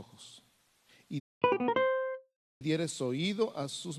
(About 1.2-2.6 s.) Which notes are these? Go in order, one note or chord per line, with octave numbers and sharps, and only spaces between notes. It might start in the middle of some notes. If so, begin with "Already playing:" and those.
B4
G4
B3
A#4
C5